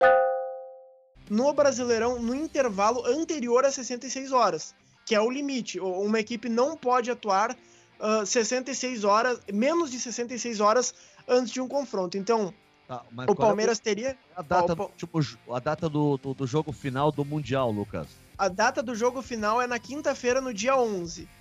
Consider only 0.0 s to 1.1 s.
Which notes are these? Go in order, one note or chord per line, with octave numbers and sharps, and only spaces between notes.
C5 F5 G5 D#6 F#6 A6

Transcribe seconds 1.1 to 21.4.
no Brasileirão no intervalo anterior a 66 horas, que é o limite. Uma equipe não pode atuar uh, ah, 66 horas, menos de 66 horas antes de um confronto. Então, tá, o Palmeiras é teria. A data, tipo, a data do, do, do, jogo final do Mundial, Lucas. A data do jogo final é na quinta-feira, no dia 11.